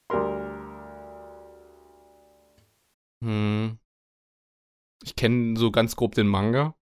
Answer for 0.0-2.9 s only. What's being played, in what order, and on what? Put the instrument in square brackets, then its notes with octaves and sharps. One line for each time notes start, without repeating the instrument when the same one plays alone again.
[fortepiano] D2 G3 A#4 C6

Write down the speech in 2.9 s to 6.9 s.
Hm. Ich kenne so ganz grob den Manga.